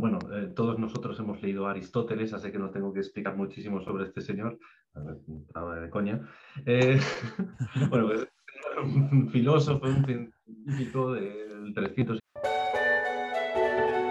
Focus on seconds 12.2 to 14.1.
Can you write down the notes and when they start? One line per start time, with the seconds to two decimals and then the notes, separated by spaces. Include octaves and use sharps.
12.36 D5
12.43 A4 C#5 F#5
12.73 G#4 B4 D5
13.04 F#5
13.34 E5
13.55 F#4 A4 E5
13.63 D5
13.77 F#4 A4
13.87 G#5
13.93 F#5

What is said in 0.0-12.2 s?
bueno, eh, todos nosotros hemos leído Aristóteles, así que no tengo que explicar muchísimo sobre este señor. De coña. Eh, bueno, pues un filósofo, un científico del 300